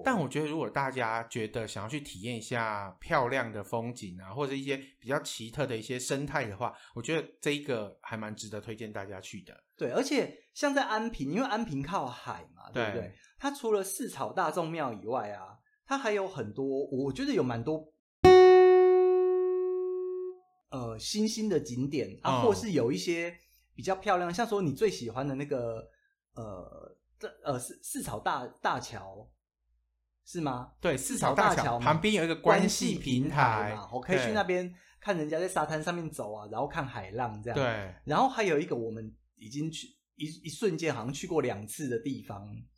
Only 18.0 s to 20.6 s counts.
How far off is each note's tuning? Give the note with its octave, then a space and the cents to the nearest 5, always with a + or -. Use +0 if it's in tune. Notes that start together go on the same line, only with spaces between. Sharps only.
F#4 -10